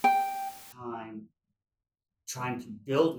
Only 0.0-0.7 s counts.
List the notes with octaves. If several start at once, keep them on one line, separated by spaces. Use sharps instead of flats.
G5